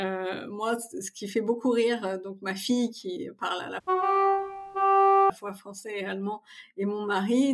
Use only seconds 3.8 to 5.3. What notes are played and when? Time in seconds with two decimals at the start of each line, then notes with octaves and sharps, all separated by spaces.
3.88 F#4
4.02 G4
4.76 G4